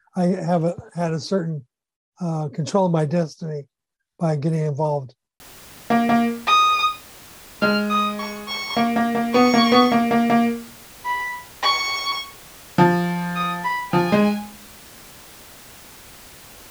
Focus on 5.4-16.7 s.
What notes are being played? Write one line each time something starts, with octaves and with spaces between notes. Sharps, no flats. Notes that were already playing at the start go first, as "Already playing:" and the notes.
A#3
A#3
D#6
G#3 F6
D#6
C#6
C#6
A#3
A#3
A#3
B3 C#6
A#3
B3
A#3
A#3
A#3
B5
C#6
F3
D#6
B5
F3 G#5
G#3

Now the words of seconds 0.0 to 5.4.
I have a, had a certain uh, control of my destiny by getting involved.